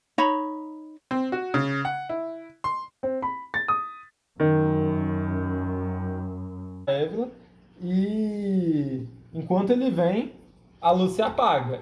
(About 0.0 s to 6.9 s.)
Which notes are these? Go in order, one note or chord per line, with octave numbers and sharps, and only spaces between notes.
D#4 C#5 A#5 B5
C4
F#4
C#3
F#5
E4
C6
C4
B5
A6
D#6
F#2 D#3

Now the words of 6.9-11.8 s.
Évila. E enquanto ele vem, a luz se apaga